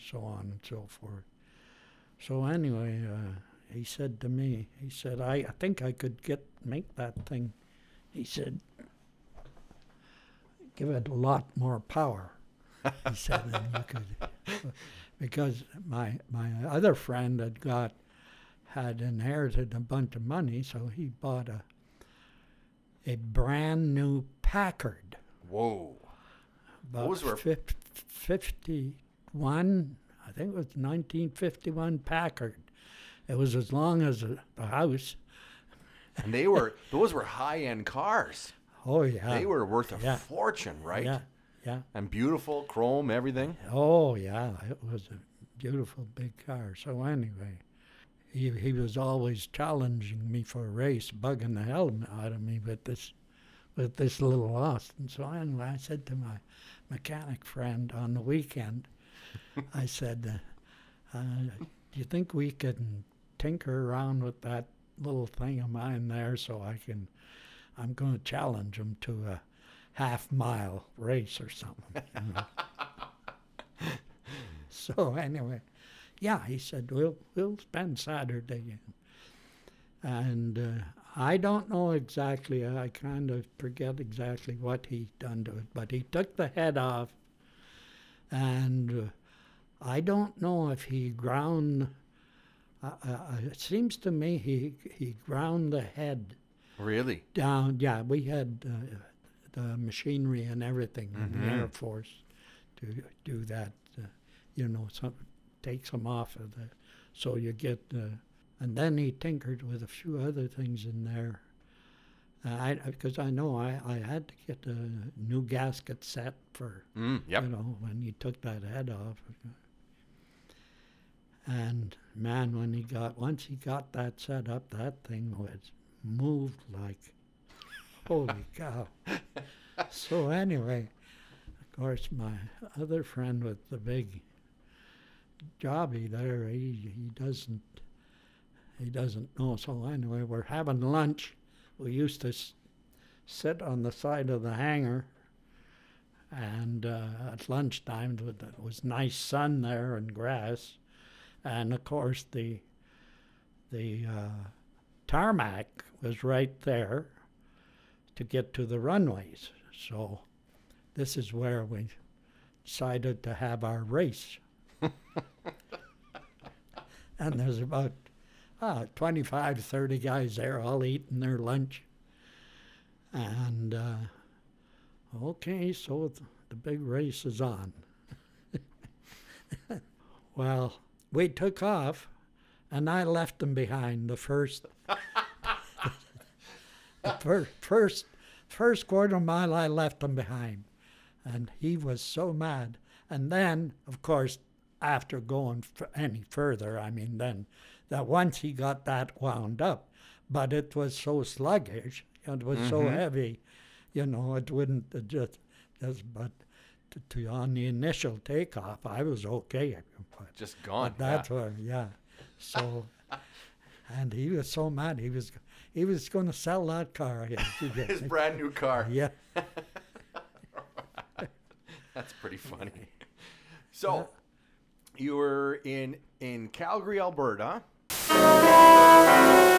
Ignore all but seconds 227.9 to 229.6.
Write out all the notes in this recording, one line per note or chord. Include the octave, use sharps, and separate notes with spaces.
C3 F#3 A3 D#4
E3 G3 C4 E4
A2 E3 B3
A2 E3 F#3 G3 C4 F#4